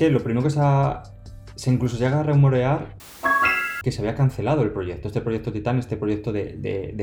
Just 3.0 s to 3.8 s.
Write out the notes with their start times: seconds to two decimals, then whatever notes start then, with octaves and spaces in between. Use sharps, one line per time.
3.23 E5 C#6 G#6
3.42 E6 F6 B6 C7 E7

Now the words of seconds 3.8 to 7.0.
que se había cancelado el proyecto, este proyecto Titan, este proyecto de,